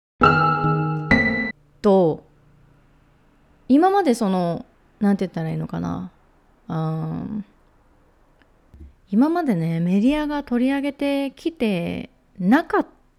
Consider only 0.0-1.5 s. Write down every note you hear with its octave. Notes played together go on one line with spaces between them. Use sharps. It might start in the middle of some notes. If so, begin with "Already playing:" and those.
D#3 B3 G#4 E6 F6
D#3
A3 A#3 C4 B6